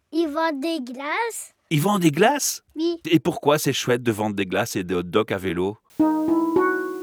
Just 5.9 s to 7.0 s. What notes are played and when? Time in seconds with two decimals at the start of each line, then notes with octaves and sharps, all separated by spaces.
6.00 D#4
6.28 E4
6.56 F#4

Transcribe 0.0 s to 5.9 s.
il vend des glaces. Il vend des glaces? Oui, Et pourquoi c'est chouette de vendre des glaces et des hot dogs à vélo?